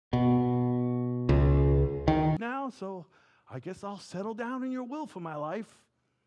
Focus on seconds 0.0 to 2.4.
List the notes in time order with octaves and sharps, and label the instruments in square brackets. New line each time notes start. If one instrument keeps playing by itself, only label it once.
[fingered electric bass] B2
C#2
D#3